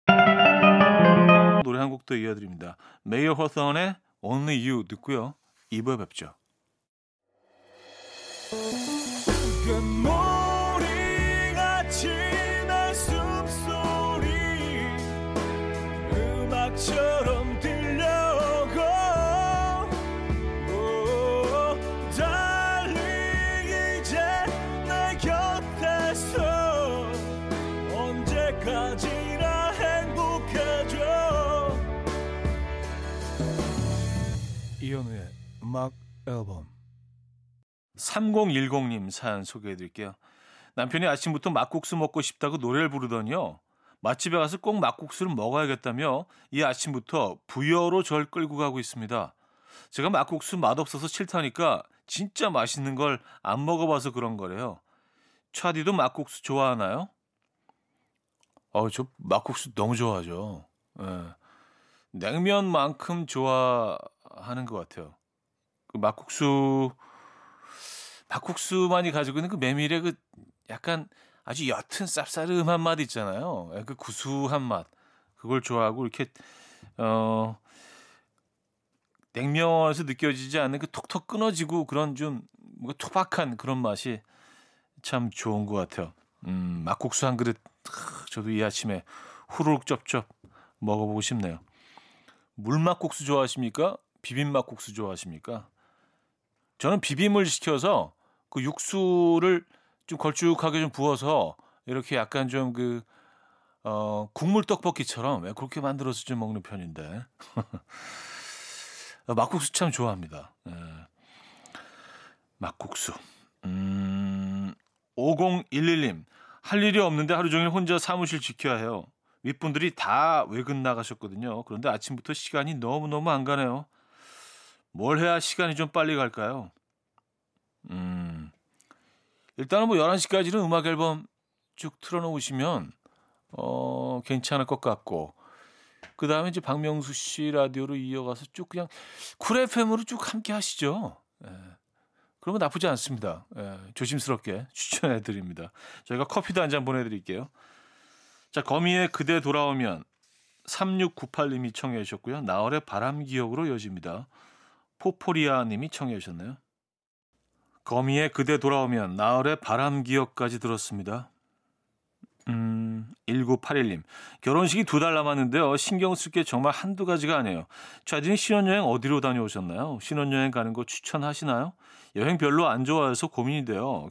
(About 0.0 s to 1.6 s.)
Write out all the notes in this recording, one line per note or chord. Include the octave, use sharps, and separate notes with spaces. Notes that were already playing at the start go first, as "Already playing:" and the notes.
G3 F5
F5
G3 E5
F5
D4 E5
G3 D#5
G#3 D5
F3
C5
F3
D#5
G#3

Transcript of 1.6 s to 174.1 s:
노래 한 곡도 이어드립니다. 메이어 허선의 Only You 듣고요. 2부에 뵙죠. 이현우의 음악 앨범 3010님 사연 소개해 드릴게요. 남편이 아침부터 막국수 먹고 싶다고 노래를 부르더니요. 맛집에 가서 꼭 막국수를 먹어야겠다며 이 아침부터 부여로 절 끌고 가고 있습니다. 제가 막국수 맛없어서 싫다니까 진짜 맛있는 걸 안 먹어봐서 그런 거래요. 차디도 막국수 좋아하나요? 어, 저 막국수 너무 좋아하죠. 예. 냉면만큼 좋아 하는 것 같아요. 그 막국수, 막국수만이 가지고 있는 그 메밀의 그 약간 아주 옅은 쌉싸름한 맛 있잖아요. 예, 그 구수한 맛. 그걸 좋아하고 이렇게 어 냉면에서 느껴지지 않는 그 톡톡 끊어지고 그런 좀 뭔가 투박한 그런 맛이 참 좋은 것 같아요. 음, 막국수 한 그릇 저도 이 아침에 후루룩 쩝쩝 먹어보고 싶네요. 물막국수 좋아하십니까? 비빔막 국수 좋아하십니까? 저는 비빔을 시켜서 그 육수를 좀 걸쭉하게 좀 부어서 이렇게 약간 좀 그, 어, 국물 떡볶이처럼 그렇게 만들어서 좀 먹는 편인데. 막국수 참 좋아합니다. 예. 막국수. 음, 5011님. 할 일이 없는데 하루 종일 혼자 사무실 지켜야 해요. 윗분들이 다 외근 나가셨거든요. 그런데 아침부터 시간이 너무너무 안 가네요. 뭘 해야 시간이 좀 빨리 갈까요? 음, 일단은 뭐 11시까지는 음악 앨범 쭉 틀어놓으시면, 어, 괜찮을 것 같고, 그 다음에 이제 박명수 씨 라디오로 이어가서 쭉 그냥 쿨 FM으로 쭉 함께 하시죠. 예. 그러면 나쁘지 않습니다. 예. 조심스럽게 추천해 드립니다. 저희가 커피도 한 잔 보내드릴게요. 자, 거미의 그대 돌아오면 3698님이 청해 주셨고요. 나얼의 바람 기억으로 이어집니다. 포포리아 님이 청해 주셨네요. 거미의 그대 돌아오면 나얼의 바람 기억까지 들었습니다. 음, 1981님. 결혼식이 두 달 남았는데요. 신경 쓸 게 정말 한두 가지가 아니에요. 차디는 신혼여행 어디로 다녀오셨나요? 신혼여행 가는 거 추천하시나요? 여행 별로 안 좋아해서 고민이 돼요.